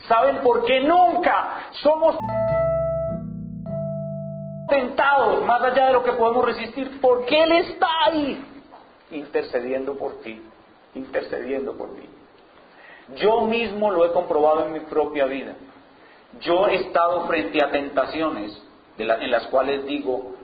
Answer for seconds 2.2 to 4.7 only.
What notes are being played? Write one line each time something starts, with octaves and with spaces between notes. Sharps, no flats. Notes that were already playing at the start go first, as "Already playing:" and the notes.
Already playing: B1 A#2 G3 A#3 A5
E5
C2 C3 D#3 E5
A1 A2 E3 G3 A#3
G1 F#2 D3 G3 E5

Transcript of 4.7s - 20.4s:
tentados más allá de lo que podemos resistir? Porque Él está ahí, intercediendo por ti, intercediendo por ti. Yo mismo lo he comprobado en mi propia vida. Yo he estado frente a tentaciones en las cuales digo,